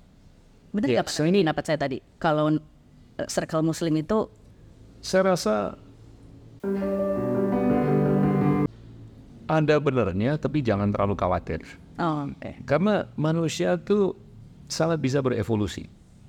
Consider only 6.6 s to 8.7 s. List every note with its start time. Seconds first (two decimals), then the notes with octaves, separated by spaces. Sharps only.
6.64 G3
6.81 D4
6.99 D4
7.16 B2
7.35 G3
7.52 B3
7.70 D3
7.88 G3
8.05 G3
8.23 D3
8.41 D3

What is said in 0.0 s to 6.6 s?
Bener Ya, saya Ini dapat saya tadi. Kalau eh, circle muslim itu Saya rasa